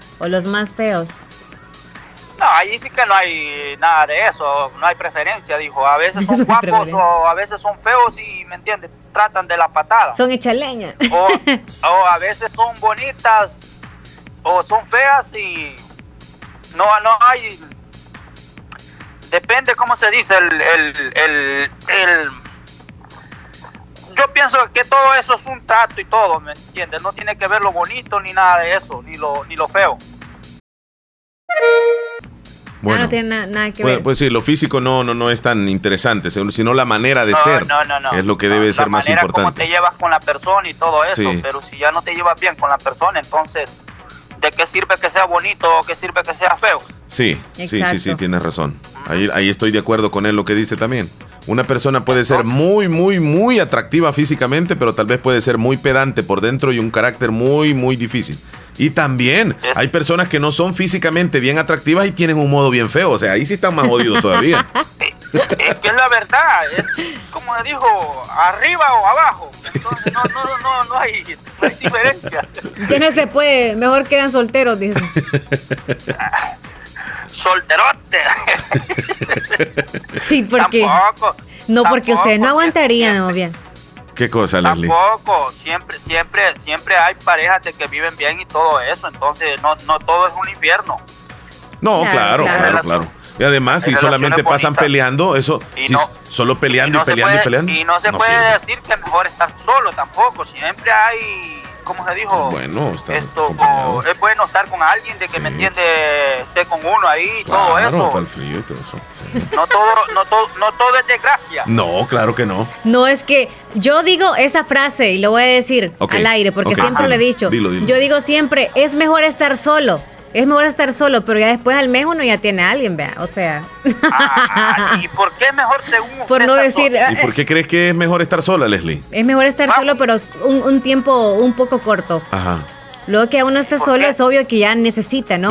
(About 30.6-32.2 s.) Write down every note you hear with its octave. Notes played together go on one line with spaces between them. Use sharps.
F5
D#5
A#4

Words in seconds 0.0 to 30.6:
o los más feos? No, ahí sí que no hay nada de eso, no hay preferencia, dijo. A veces son guapos o a veces son feos y, ¿me entiendes? Tratan de la patada. Son echaleña. O, o a veces son bonitas o son feas y no, no hay... Depende cómo se dice el, el, el, el- Yo pienso que todo eso es un trato y todo, ¿me entiendes? No tiene que ver lo bonito ni nada de eso, ni lo, ni lo feo.